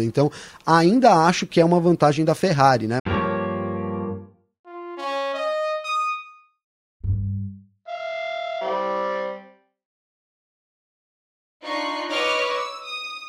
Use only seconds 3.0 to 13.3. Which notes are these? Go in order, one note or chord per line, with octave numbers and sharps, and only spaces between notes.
G2 F3 A#3 G4 C#5
F4
C#4
D#5
D#6
G2
E5 F5
G3 C4
D4 D#4 F4 C#6 F#6 C7
B4 C#5 D#5 C#6 D6 F6
E6
D#6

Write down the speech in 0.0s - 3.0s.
Então, ainda acho que é uma vantagem da Ferrari, né?